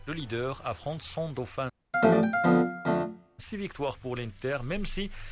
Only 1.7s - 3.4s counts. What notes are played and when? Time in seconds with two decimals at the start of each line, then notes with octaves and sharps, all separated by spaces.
1.94 F5
2.03 A1 A2 F3 A3 E5
2.13 D5
2.23 G5
2.33 F5
2.44 F2 D3 F3 B3
2.85 F2 D3 A3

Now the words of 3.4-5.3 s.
Six victoires pour l'Inter, même si